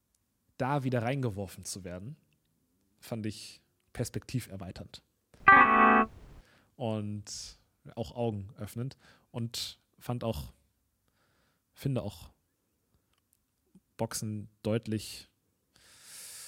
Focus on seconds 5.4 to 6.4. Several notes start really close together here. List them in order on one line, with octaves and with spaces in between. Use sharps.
G4 C#4 B3 F#4 A3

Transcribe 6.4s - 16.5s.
und auch Augen öffnend und fand auch, finde auch Boxen deutlich